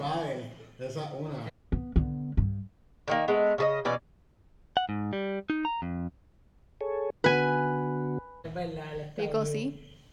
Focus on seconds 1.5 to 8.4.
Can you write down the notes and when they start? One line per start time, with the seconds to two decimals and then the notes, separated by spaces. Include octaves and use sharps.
1.72 B3
1.96 D3 B3
2.37 G2
3.08 D3 D#3 A#3
3.28 G#3 A3 B3
3.58 C#3 A4 D#5
3.85 B2 E3 C#4 D5
4.77 F#5
4.89 G#2
5.13 G3
5.50 D#4
5.65 A#5
5.82 F2
6.81 G#4 A4 C#5
7.24 D3 B3 F#4 B4 G#5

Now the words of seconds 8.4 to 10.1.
Es verdad, está Pico sí.